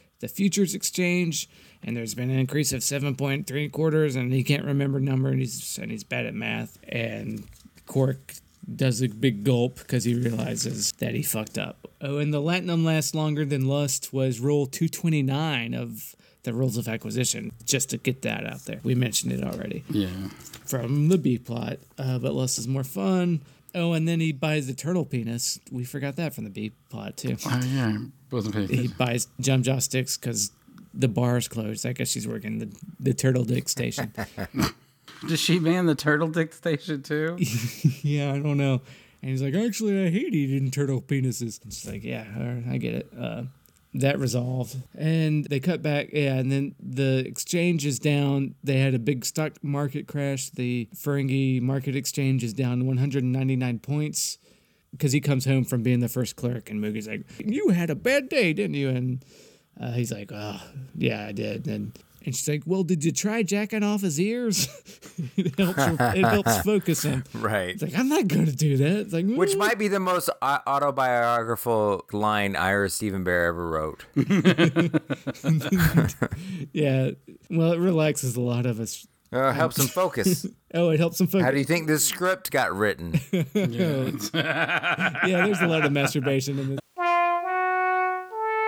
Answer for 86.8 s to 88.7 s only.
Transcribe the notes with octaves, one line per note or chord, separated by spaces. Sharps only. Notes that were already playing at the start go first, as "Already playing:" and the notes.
F4
F#4
A4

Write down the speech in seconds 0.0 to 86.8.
the futures exchange? And there's been an increase of seven point three quarters, and he can't remember number, and he's and he's bad at math. And Quark does a big gulp because he realizes that he fucked up. Oh, and the latinum lasts longer than lust was rule 229 of the rules of acquisition, just to get that out there. We mentioned it already Yeah. from the B plot, uh, but lust is more fun. Oh, and then he buys the turtle penis. We forgot that from the B plot too. Oh yeah. Wasn't paying He buys jumja sticks because the bar's closed. I guess she's working the, the turtle dick station. Does she man the turtle dick station too? yeah, I don't know. And he's like, actually, I hate eating turtle penises. She's like, yeah, I get it. Uh, that resolved. And they cut back. Yeah, and then the exchange is down. They had a big stock market crash. The Ferengi market exchange is down 199 points because he comes home from being the first clerk. And Moogie's like, you had a bad day, didn't you? And uh, he's like, oh, yeah, I did. And and she's like, "Well, did you try jacking off his ears? it helps. It helps focus him." Right. It's like I'm not going to do that. It's like Which "Mm." might be the most autobiographical line Ira Steven Behr ever wrote. yeah. Well, it relaxes a lot of us. Uh, helps him focus. Oh, it helps him focus. How do you think this script got written? yeah, there's a lot of masturbation in this.